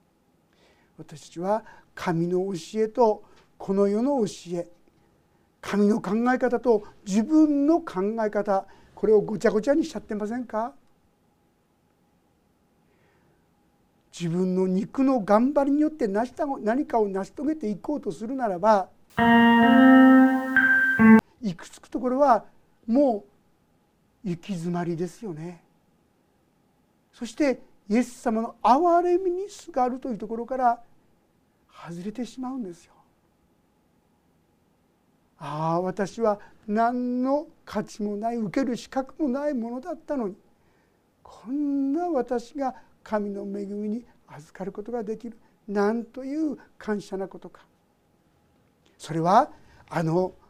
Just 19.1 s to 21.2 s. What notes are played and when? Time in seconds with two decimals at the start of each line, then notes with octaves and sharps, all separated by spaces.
19.19 A#3
19.63 C4
20.56 G6
20.99 A3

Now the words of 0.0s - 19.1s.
私たちは神の教えとこの世の教え神の考え方と自分の考え方これをごちゃごちゃにしちゃってませんか？自分の肉の頑張りによって成した何かを成し遂げていこうとするならば